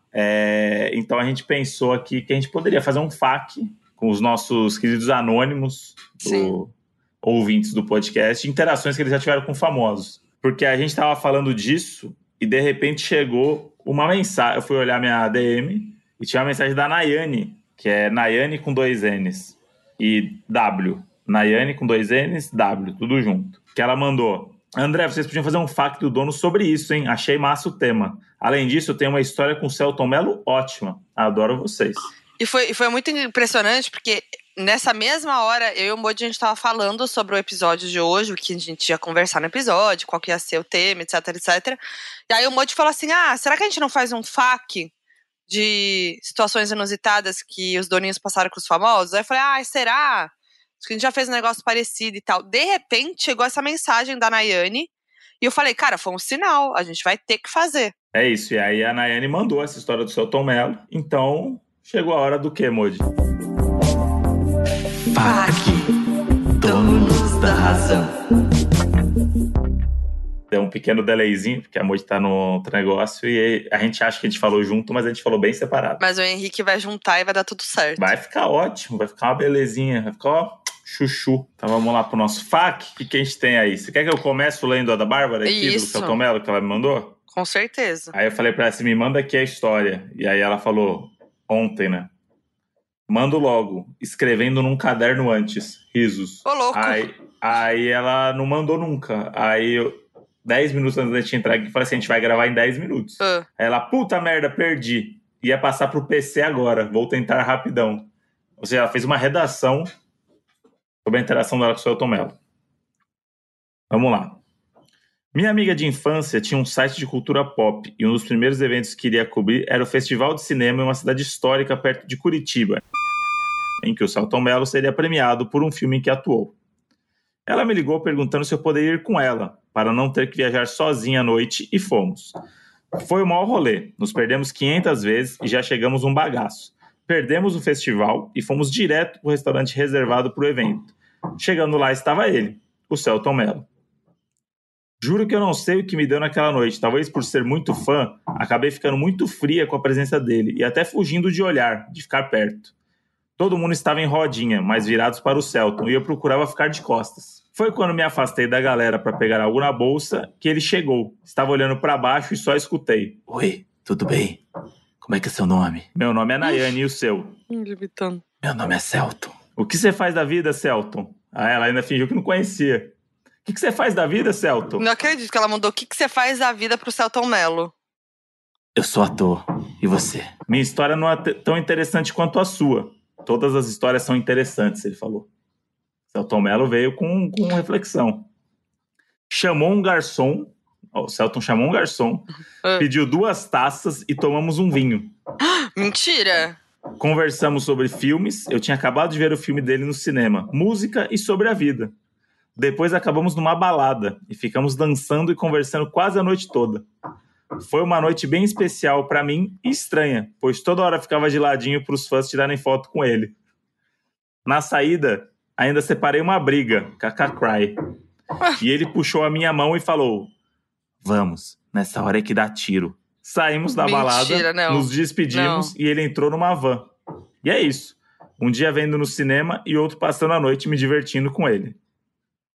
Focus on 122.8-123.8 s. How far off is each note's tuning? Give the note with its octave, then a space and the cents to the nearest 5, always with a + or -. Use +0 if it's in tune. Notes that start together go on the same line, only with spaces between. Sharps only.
D6 +35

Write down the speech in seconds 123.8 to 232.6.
em que o Celton Mello seria premiado por um filme em que atuou. Ela me ligou perguntando se eu poderia ir com ela, para não ter que viajar sozinha à noite, e fomos. Foi o maior rolê, nos perdemos 500 vezes e já chegamos um bagaço. Perdemos o festival e fomos direto para o restaurante reservado para o evento. Chegando lá estava ele, o Celton Mello. Juro que eu não sei o que me deu naquela noite. Talvez por ser muito fã, acabei ficando muito fria com a presença dele e até fugindo de olhar, de ficar perto. Todo mundo estava em rodinha, mas virados para o Celton, e eu procurava ficar de costas. Foi quando me afastei da galera para pegar algo na bolsa que ele chegou. Estava olhando para baixo e só escutei. Oi, tudo bem? Como é que é seu nome? Meu nome é Nayane e o seu. limitando. Meu nome é Celton. O que você faz da vida, Celton? Ah, ela ainda fingiu que não conhecia. O que que você faz da vida, Celton? Não acredito que ela mandou o que, que você faz da vida pro Celton Mello. Eu sou ator. E você? Minha história não é tão interessante quanto a sua. Todas as histórias são interessantes, ele falou. Celton Mello veio com, com reflexão. Chamou um garçom. o Celton chamou um garçom, Ah. pediu duas taças e tomamos um vinho. Mentira! Conversamos sobre filmes. Eu tinha acabado de ver o filme dele no cinema, música e sobre a vida. Depois acabamos numa balada e ficamos dançando e conversando quase a noite toda. Foi uma noite bem especial pra mim e estranha, pois toda hora ficava de ladinho para os fãs tirarem foto com ele. Na saída, ainda separei uma briga, Kaka Cry. E ele puxou a minha mão e falou: Vamos, nessa hora é que dá tiro. Saímos da Mentira, balada, não. nos despedimos e ele entrou numa van. E é isso. Um dia vendo no cinema e outro passando a noite me divertindo com ele.